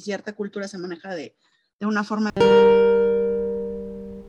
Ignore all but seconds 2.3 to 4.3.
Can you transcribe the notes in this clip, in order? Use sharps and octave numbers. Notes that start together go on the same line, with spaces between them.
G3 A#4